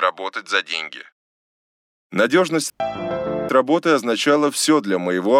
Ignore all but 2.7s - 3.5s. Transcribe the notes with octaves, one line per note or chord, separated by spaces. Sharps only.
A1 E5 G5
G2 F3
D2 C5 E5
D3 F3 A3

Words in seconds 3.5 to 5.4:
работы означала все для моего